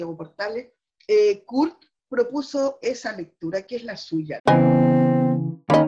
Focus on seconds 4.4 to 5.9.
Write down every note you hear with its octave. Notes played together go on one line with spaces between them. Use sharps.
C#3 E3 B3 C4 B4 D#5 G#5
D#3 A#3 C#4 D#5 B5